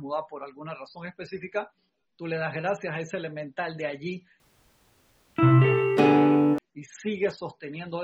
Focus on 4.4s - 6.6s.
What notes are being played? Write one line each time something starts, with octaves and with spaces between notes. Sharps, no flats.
C3 E4
G4 A4
D3 B3 G#4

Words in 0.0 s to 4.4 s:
mudar por alguna razón específica, tú le das gracias a ese elemental de allí